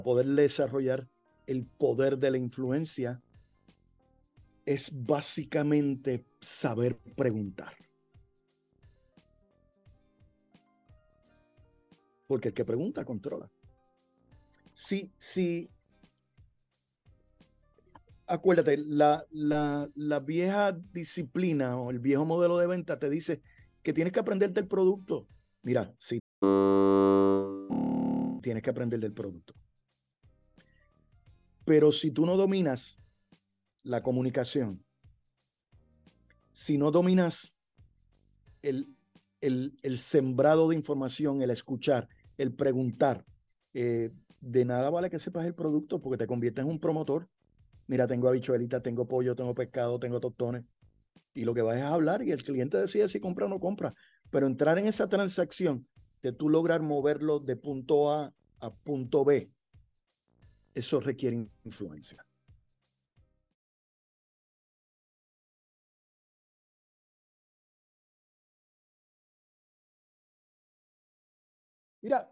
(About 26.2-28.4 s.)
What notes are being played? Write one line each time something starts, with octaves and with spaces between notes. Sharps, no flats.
G2
D1